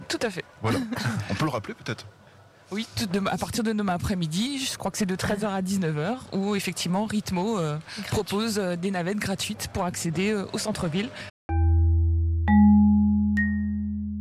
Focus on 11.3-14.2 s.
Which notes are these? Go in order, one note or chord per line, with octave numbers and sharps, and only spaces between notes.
E2
G#3
A#6